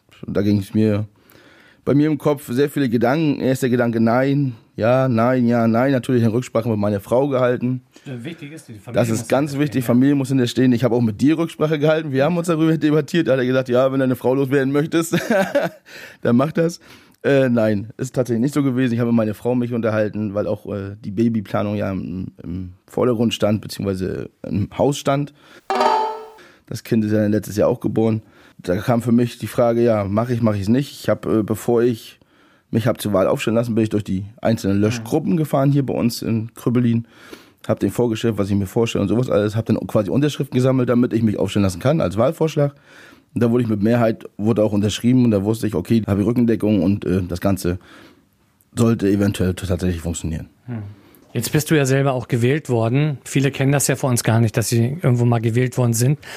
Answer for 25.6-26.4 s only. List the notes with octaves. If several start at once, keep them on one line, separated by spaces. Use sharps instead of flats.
G4
B3
D#4
A4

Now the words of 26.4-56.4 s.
Das Kind ist ja letztes Jahr auch geboren. Da kam für mich die Frage, ja, mache ich, mache ich es nicht. Ich habe, äh, bevor ich mich habe zur Wahl aufstellen lassen, bin ich durch die einzelnen Löschgruppen gefahren hier bei uns in Krübbelin, habe den vorgestellt, was ich mir vorstelle und sowas alles, habe dann quasi Unterschriften gesammelt, damit ich mich aufstellen lassen kann als Wahlvorschlag. Und da wurde ich mit Mehrheit, wurde auch unterschrieben und da wusste ich, okay, habe ich Rückendeckung und äh, das Ganze sollte eventuell tatsächlich funktionieren. Hm. Jetzt bist du ja selber auch gewählt worden. Viele kennen das ja vor uns gar nicht, dass sie irgendwo mal gewählt worden sind.